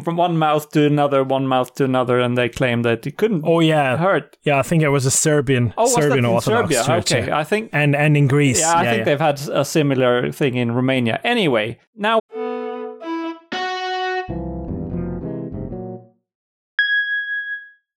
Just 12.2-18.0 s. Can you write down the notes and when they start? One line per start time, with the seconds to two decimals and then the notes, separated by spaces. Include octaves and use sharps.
12.32 B3 A4
13.02 E4 E5
13.53 F#4 F#5
14.29 C2 E3 F3
14.68 G#1 E2 G2
14.90 F1 B2 F3
15.21 C3 E3 F3 G#3
15.52 F#1 G#2 C3
15.70 A#2 F#3
16.79 G#6